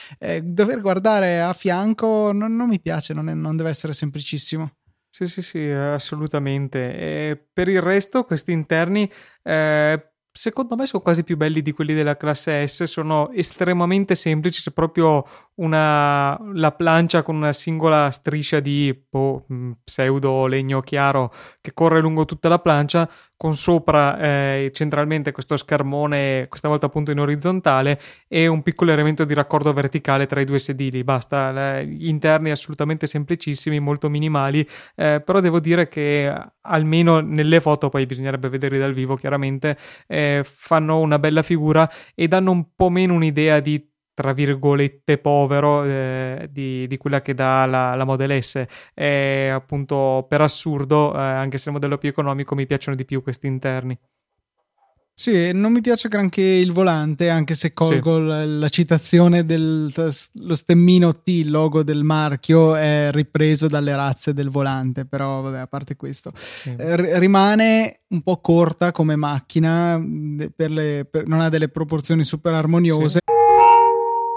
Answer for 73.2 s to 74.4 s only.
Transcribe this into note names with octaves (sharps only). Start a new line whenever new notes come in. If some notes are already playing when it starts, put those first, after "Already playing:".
A#4 G#5
G4
A#5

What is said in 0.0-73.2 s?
Eh, dover guardare a fianco non, non mi piace, non, è, non deve essere semplicissimo. Sì, sì, sì, assolutamente. E per il resto, questi interni, eh, secondo me, sono quasi più belli di quelli della classe S. Sono estremamente semplici. C'è proprio una, la plancia con una singola striscia di boh, pseudo legno chiaro che corre lungo tutta la plancia con sopra eh, centralmente questo schermone, questa volta appunto in orizzontale, e un piccolo elemento di raccordo verticale tra i due sedili. Basta, gli interni assolutamente semplicissimi, molto minimali, eh, però devo dire che almeno nelle foto, poi bisognerebbe vederli dal vivo chiaramente, eh, fanno una bella figura e danno un po' meno un'idea di tra virgolette povero eh, di, di, quella che dà la, la Model S. E appunto per assurdo eh, anche se il modello più economico mi piacciono di più questi interni sì, non mi piace granché il volante, anche se colgo sì. la, la, citazione dello stemmino T, il logo del marchio, è ripreso dalle razze del volante, però vabbè, a parte questo. Sì. Eh, rimane un po' corta come macchina, per le, per, non ha delle proporzioni super armoniose.